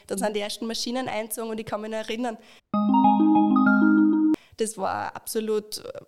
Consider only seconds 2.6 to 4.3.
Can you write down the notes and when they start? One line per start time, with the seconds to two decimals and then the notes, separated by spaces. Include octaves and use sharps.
2.74 G#3 D#6
2.89 C4 A#5
3.04 G#3 G#5
3.20 D#4
3.35 G#3 G#5
3.50 C4
3.56 D#6
3.66 G#3 F6
3.82 D#4
3.98 D#4
4.13 D#4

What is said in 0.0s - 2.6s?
Dann sind die ersten Maschinen eingezogen und ich kann mich noch erinnern,